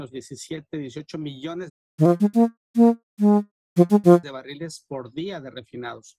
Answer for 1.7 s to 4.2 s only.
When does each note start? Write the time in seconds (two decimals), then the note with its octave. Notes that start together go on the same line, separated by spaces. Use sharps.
1.99 D#3
2.05 F3
2.20 G#3
2.35 A#3
2.76 A#3
3.20 G#3
3.77 F3
3.90 G#3
4.05 F3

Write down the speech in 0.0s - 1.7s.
los 17, 18 millones